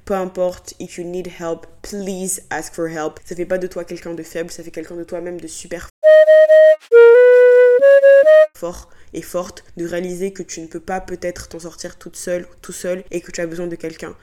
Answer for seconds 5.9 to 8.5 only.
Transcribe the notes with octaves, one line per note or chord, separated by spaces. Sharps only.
D#5
D#5
D#5
A#4
B4
C#5
C#5
D#5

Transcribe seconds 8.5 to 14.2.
fort et forte de réaliser que tu ne peux pas peut-être t'en sortir toute seule, tout seul et que tu as besoin de quelqu'un.